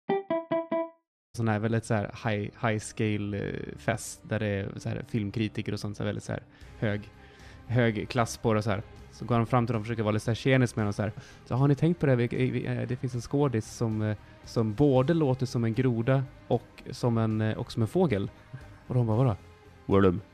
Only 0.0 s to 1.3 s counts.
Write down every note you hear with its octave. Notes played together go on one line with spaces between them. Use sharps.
G4
E4
E4
E4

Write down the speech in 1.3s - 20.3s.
sån här väldigt så här high, high scale eh, fest där det är så här filmkritiker och sånt så här väldigt så här hög, hög klass på det och så här. Så går han fram till dem och försöker vara lite så här tjenis med dem så här. Så har ni tänkt på det? Vi, vi, eh, det finns en skådis som, eh, som både låter som en groda och som en, eh, och som en fågel. Och de bara vadå? Willem